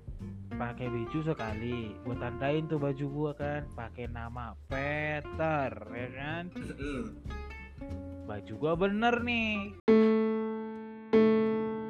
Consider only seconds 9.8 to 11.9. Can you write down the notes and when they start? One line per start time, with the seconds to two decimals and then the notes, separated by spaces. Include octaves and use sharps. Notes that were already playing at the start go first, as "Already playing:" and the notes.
9.88 A3
11.13 A3